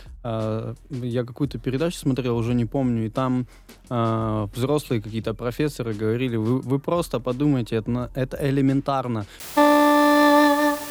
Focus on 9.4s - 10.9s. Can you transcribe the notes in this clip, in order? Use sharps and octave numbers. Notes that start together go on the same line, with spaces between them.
D4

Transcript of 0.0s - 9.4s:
э, я какую-то передачу смотрел, уже не помню, и там э, взрослые какие-то профессоры говорили, вы, вы просто подумайте, это, это элементарно.